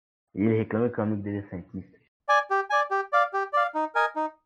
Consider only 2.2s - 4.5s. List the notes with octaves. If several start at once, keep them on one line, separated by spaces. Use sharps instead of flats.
D5 G#5
G4
D5 G#5
G4
D5 F5
G4
D5 F5
D#4
A#4 D#5 G#5
D#4